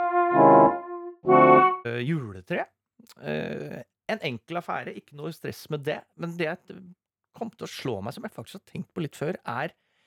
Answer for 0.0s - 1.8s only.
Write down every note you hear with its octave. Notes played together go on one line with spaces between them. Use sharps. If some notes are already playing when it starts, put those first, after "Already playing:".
Already playing: F4
C3 D#3 G#3 C#4 E4
D3 F3 A3 C4 F#4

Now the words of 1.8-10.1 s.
juletre. En enkel affære, ikke noe stress med det. Men det jeg kom til å slå meg, som jeg faktisk har tenkt på litt før, er